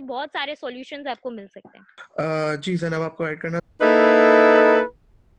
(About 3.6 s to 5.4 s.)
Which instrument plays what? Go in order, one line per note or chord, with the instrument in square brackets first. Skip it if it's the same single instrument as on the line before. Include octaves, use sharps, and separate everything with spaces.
[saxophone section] A#3 D#4 E4 A4 B4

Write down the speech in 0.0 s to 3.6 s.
بہت سارے سولوشن آپ کو مل سکتے ہیں۔ جی زینب آپ کو ایڈ کرنا